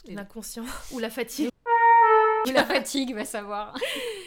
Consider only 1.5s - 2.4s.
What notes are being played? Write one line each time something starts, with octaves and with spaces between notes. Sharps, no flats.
A#4
A4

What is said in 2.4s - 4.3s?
ou la fatigue, va savoir.